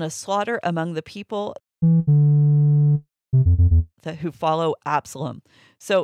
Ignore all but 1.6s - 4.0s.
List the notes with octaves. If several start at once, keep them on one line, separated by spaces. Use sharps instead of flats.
E3
D3
C3
F2
F2
E2